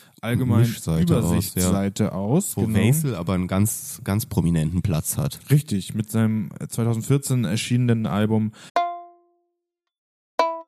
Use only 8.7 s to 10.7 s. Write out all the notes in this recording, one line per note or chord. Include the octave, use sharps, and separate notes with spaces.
F4
E4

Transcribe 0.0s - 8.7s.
allgemeinen Mischseite aus, Übersichtsseite aus. Wo genau. Wesel aber einen ganz, ganz prominenten Platz hat. Richtig, mit seinem 2014 erschienenen Album